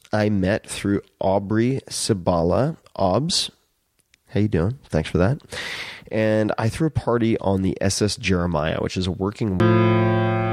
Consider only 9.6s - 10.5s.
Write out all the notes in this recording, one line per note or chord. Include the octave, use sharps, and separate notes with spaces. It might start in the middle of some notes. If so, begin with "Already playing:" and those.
Already playing: A2 F3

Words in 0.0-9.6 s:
I met through Aubrey Sabala, OBS. How you doing? Thanks for that. And I threw a party on the SS Jeremiah, which is a working